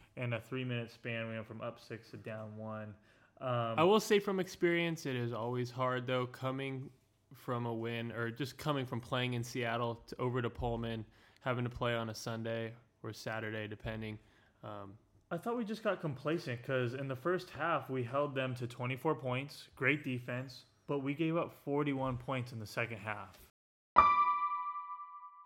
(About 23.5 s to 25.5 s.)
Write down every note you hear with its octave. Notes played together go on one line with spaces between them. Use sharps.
B5 D6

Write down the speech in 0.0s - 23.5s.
in a three minute span, we went from up six to down one. Um, I will say from experience, it is always hard though coming from a win or just coming from playing in Seattle to over to Pullman, having to play on a Sunday or Saturday, depending. Um, I thought we just got complacent because in the first half, we held them to 24 points, great defense, but we gave up 41 points in the second half.